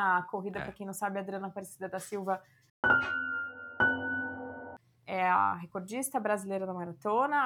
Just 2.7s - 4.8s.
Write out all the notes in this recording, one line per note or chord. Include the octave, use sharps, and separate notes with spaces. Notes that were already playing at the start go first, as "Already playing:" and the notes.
F#6
F6
F#6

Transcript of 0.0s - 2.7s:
A corrida, É. para quem não sabe, a Adriana Aparecida da Silva